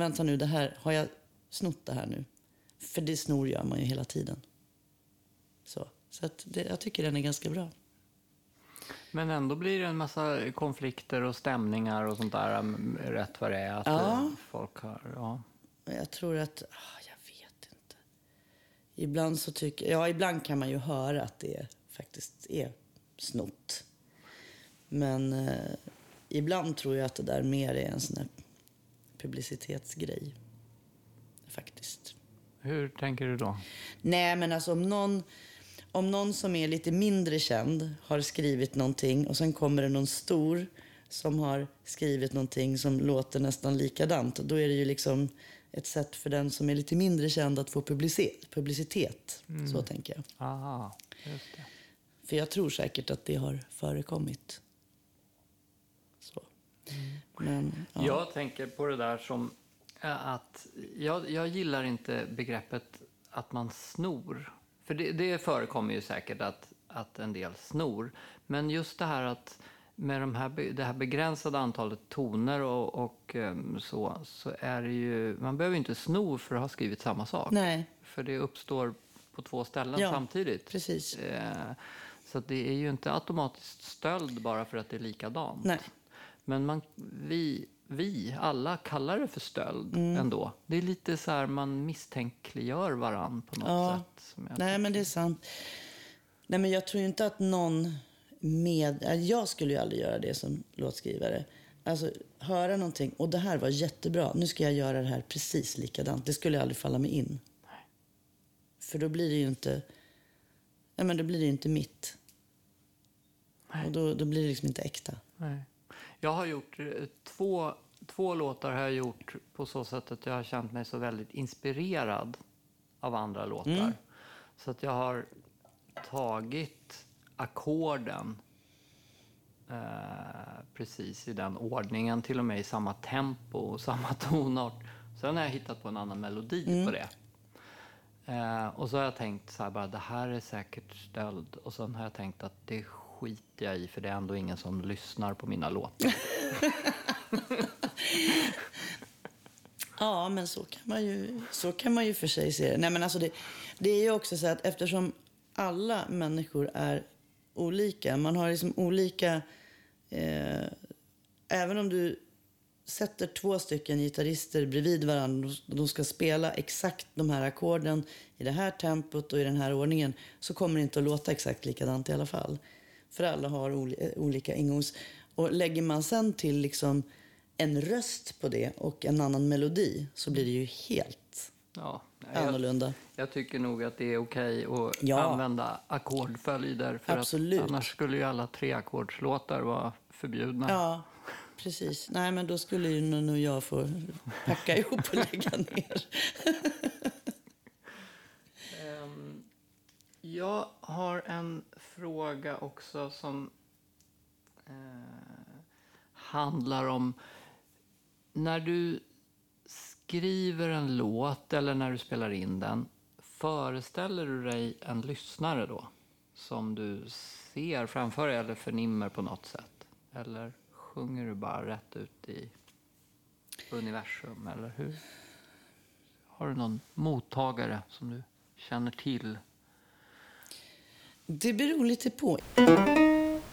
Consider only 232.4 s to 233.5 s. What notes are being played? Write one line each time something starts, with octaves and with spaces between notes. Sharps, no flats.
B3
E3
G3
D4
D#4